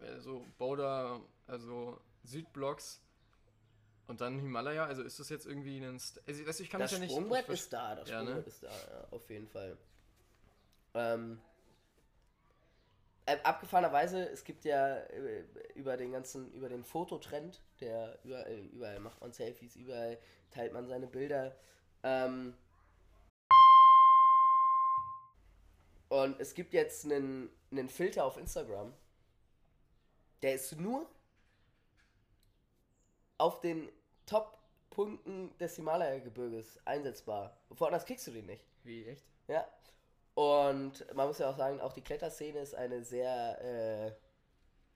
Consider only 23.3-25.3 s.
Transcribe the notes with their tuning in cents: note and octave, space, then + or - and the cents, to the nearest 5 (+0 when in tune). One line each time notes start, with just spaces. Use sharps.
C6 +15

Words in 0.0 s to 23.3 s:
so Boulder, also Südblocks und dann Himalaya, also ist das jetzt irgendwie ein, St also, weißt du, ich kann Das das ja nicht. Sprungbrett ist da, das Ja, ne? Sprungbrett ist da, ja, auf jeden Fall. Ähm, äh, abgefahrenerweise, es gibt ja äh, über den ganzen, über den Fototrend, der überall, überall macht man Selfies, überall teilt man seine Bilder. Ähm,